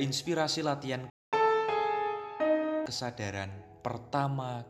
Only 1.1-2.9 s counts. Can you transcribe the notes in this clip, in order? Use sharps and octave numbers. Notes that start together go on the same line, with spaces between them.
A4 A5
G#4 G#5
D#4 D#5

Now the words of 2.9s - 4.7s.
kesadaran pertama